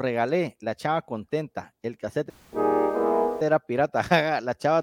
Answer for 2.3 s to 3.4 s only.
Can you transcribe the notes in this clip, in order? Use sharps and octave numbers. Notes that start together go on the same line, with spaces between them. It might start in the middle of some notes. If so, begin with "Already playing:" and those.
A#2 G3 D#4 G4 G#4
G#3 A#3 B3 E4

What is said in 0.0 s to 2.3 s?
regalé, la chava contenta, el cassette